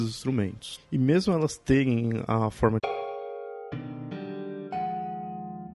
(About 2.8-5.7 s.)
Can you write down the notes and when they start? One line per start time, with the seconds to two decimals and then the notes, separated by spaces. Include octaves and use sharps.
2.84 G#4 A#4 C#5 F5 G5
3.72 B2 D3 D#3
4.11 D3 D#3 F#3 G3 G4
4.72 D#2 F3 G#3 F#5